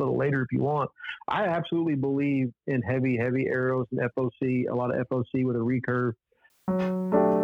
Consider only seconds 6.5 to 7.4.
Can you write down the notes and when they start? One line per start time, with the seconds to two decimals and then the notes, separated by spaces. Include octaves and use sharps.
6.68 F#3
7.12 A3 D4 G4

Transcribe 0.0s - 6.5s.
little later if you want. I absolutely believe in heavy, heavy arrows and FOC, a lot of FOC with a recurve.